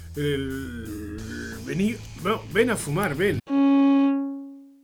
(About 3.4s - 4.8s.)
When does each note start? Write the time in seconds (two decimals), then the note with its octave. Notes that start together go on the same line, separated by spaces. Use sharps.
3.50 C#4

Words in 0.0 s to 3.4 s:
el. Vení, no, ven a fumar, ven.